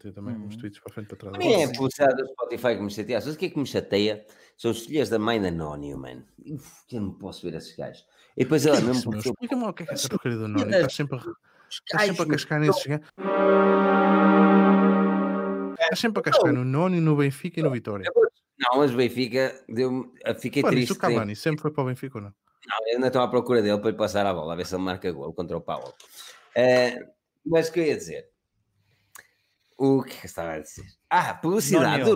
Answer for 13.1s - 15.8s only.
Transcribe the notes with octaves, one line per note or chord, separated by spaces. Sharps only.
G3 C#4 D#4 A#4